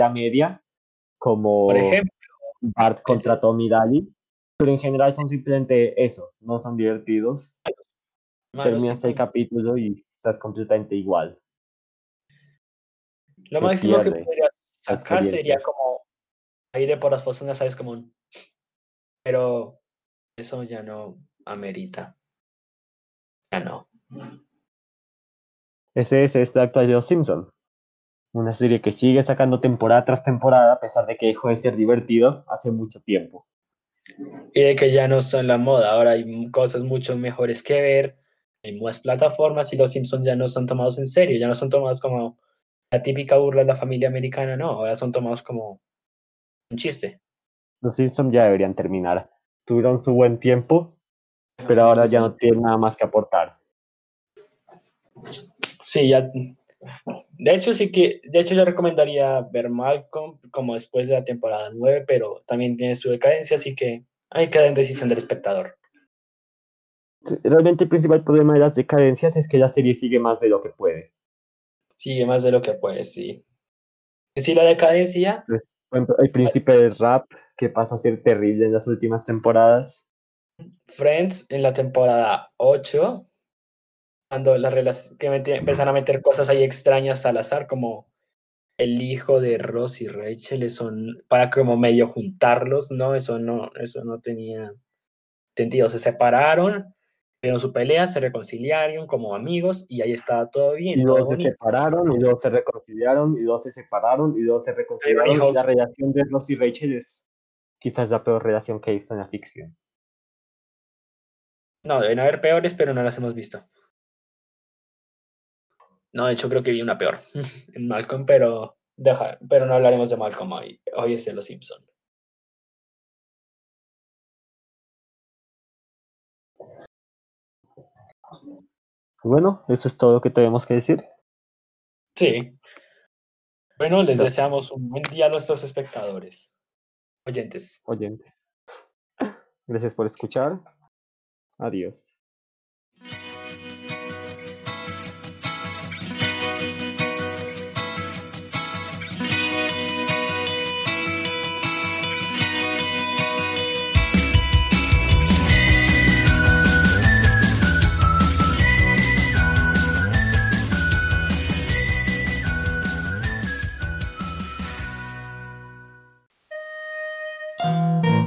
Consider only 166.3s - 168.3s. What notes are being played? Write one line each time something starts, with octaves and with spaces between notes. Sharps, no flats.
D#5
E3 F5
A2 E3 A#4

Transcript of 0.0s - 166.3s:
la media, como Por ejemplo, Bart contra Tommy Daly, pero en general son simplemente eso, no son divertidos. malos Terminas el y punto. capítulo y estás completamente igual. Lo se máximo que pierde podría sacar sería como aire por las fosas nasales como un... Pero eso ya no amerita. Ya no. Ese es este actual de Los Simpson. Una serie que sigue sacando temporada tras temporada a pesar de que dejó de ser divertido hace mucho tiempo. Y de que ya no son la moda. Ahora hay cosas mucho mejores que ver. Hay más plataformas y los Simpsons ya no son tomados en serio. Ya no son tomados como la típica burla de la familia americana. No, ahora son tomados como un chiste. Los Simpson ya deberían terminar. Tuvieron su buen tiempo, pero ahora ya no tienen nada más que aportar. Sí, ya. De hecho, sí que, de hecho, yo recomendaría ver Malcolm como después de la temporada 9, pero también tiene su decadencia, así que hay que dar en decisión del espectador. Realmente el principal problema de las decadencias es que la serie sigue más de lo que puede. Sigue más de lo que puede, sí. Sí, la decadencia, Pues, el príncipe rap, que pasa a ser terrible en las últimas temporadas. Friends en la temporada 8, cuando la relación, que empiezan a meter cosas ahí extrañas al azar, como el hijo de Ross y Rachel, eso para como medio juntarlos, ¿no? Eso no, eso no tenía sentido. Se separaron, tuvieron su pelea, se reconciliaron como amigos y ahí estaba todo bien, Y luego se bonito. separaron, y luego se reconciliaron, y luego se separaron, y luego se reconciliaron. Y la relación de Ross y Rachel es quizás la peor relación que he visto en la ficción. No, deben haber peores, pero no las hemos visto. No, de hecho creo que vi una peor en Malcolm, pero, deja, pero no hablaremos de Malcolm hoy. Hoy es de Los Simpson. Bueno, eso es todo lo que tenemos que decir. Sí. Bueno, les No. deseamos un buen día a nuestros espectadores, oyentes. oyentes. Gracias por escuchar. Adiós.